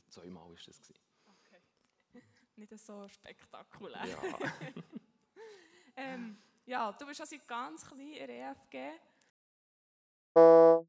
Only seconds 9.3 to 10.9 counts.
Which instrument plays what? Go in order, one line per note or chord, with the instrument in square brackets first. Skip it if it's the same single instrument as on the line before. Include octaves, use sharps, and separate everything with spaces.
[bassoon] E3